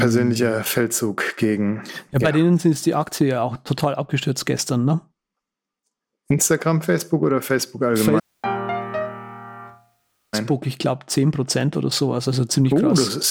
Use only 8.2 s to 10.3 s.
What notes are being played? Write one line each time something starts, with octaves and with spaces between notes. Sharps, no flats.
A#2 G3 G5
F5
D#5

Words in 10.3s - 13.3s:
Facebook, ich glaube 10% oder sowas, also ziemlich oh, krass. das ist